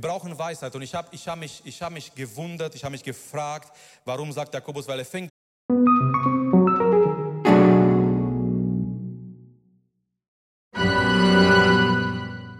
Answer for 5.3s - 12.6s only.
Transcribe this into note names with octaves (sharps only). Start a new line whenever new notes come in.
B3
D#6
C3
C#6
C4
F#3
E6
A#4
G#4
D#3
B1 F#3 A3 D4 F#4 G#4
A#1 F#2 G3 B3 B5 F#6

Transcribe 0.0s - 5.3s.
brauchen Weisheit. Und ich habe ich hab mich, ich hab mich gewundert, ich habe mich gefragt, warum sagt Jakobus, weil er fängt